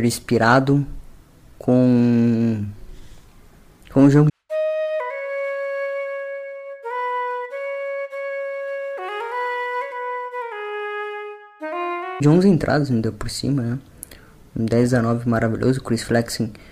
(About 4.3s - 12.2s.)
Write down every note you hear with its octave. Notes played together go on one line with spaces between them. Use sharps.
D#5
B4
C#5
A#4
B4
C#5
C#5
F#4
G#4
A#4
B4
C#5
B4
B4
A#4
G#4
D#4
F4
F#4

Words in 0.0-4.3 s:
inspirado, com, com um jogo